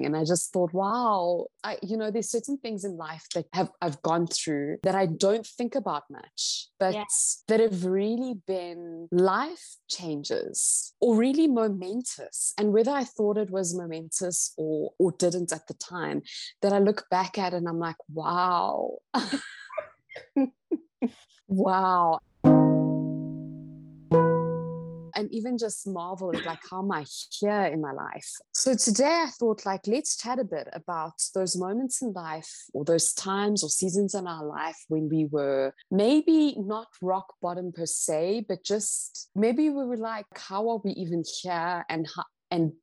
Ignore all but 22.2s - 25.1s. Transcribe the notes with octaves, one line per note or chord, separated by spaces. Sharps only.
D#3 C4 D#4
E3 B4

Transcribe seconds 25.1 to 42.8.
And even just marvel at like how am I here in my life. So today I thought like let's chat a bit about those moments in life or those times or seasons in our life when we were maybe not rock bottom per se, but just maybe we were like, how are we even here and how and